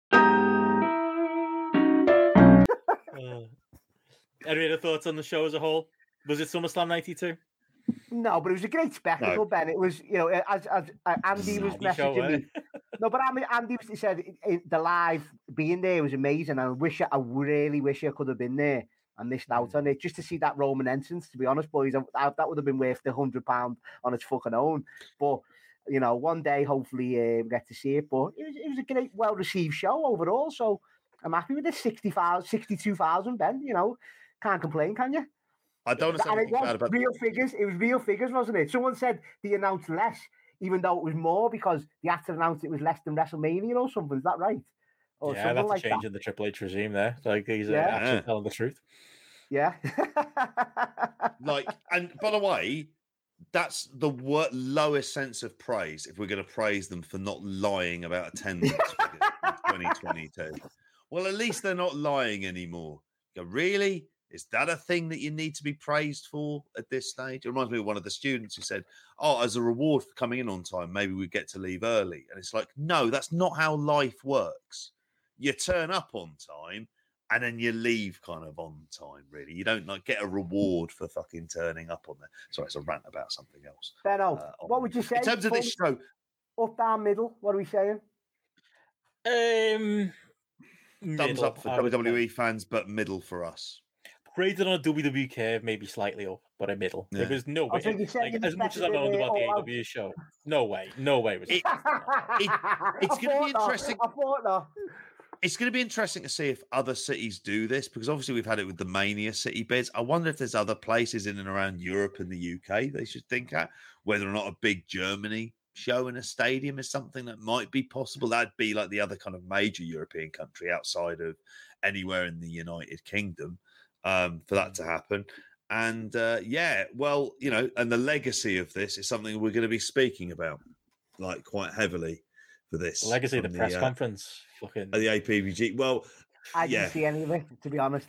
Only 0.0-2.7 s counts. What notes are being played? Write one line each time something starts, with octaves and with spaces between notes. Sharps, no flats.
G#2 B3 G4 A#5 D#6 G6
E4
C#4 D#4 F#4
F4 D5 E5
B1 A3 C4 C#4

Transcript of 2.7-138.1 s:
Uh, any other thoughts on the show as a whole? Was it SummerSlam '92? No, but it was a great spectacle, Ben. It was, you know, as as uh, Andy was Snobby show, messaging eh? me. No, but I mean, Andy was- he said it, it- the live being there was amazing. I wish I, I really wish I could have been there. I missed Hmm. out on it just to see that Roman entrance. To be honest, boys, I, I- that would have been worth the hundred pound on its fucking own. But you know, one day hopefully uh, we get to see it. But it was, it was a great, well received show overall. So I'm happy with the 60,000, 62,000, Ben. You know, can't complain, can you? I don't And it was about real figures. It was real figures, wasn't it? Someone said they announced less, even though it was more because they had to announce it was less than WrestleMania or something. Is that right? Or yeah, something that's like a change that. in the Triple H regime there. Like he's uh, Yeah. actually Yeah. telling the truth. Yeah. like and by the way that's the wor- lowest sense of praise if we're going to praise them for not lying about attendance figures in 2022 well at least they're not lying anymore you go, really is that a thing that you need to be praised for at this stage it reminds me of one of the students who said oh as a reward for coming in on time maybe we get to leave early and it's like no that's not how life works you turn up on time and then you leave kind of on time. Really, you don't like get a reward for fucking turning up on there. Sorry, it's a rant about something else. Benno, Uh, what would you say? In terms of this show, Up, down, middle? What are we saying? Um, thumbs middle, up for WWE say. fans, but middle for us. Graded on a WWE curve, maybe slightly up, but a middle. Yeah. There was no way. think you said Like, as much as I expected know about the all out. AW show, no way, no way was it. It- it's gonna be interesting. I thought that. It's going to be interesting to see if other cities do this because obviously we've had it with the Mania City bids. I wonder if there's other places in and around Europe and the UK they should think at whether or not a big Germany show in a stadium is something that might be possible. That'd be like the other kind of major European country outside of anywhere in the United Kingdom um, for that to happen. And uh, yeah, well, you know, and the legacy of this is something we're going to be speaking about like quite heavily for this legacy of the from press uh, conference. Fucking, the APVG. Well, I didn't see any of it, to be honest.